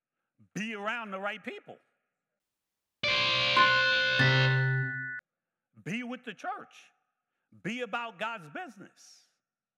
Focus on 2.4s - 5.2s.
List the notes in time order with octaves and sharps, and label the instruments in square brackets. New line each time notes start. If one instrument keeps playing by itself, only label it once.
[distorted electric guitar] C5 D5
[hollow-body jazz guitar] C6 [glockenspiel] F#6 A6
[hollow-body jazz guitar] C3 [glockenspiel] A6 B6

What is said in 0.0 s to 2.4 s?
Be around the right people.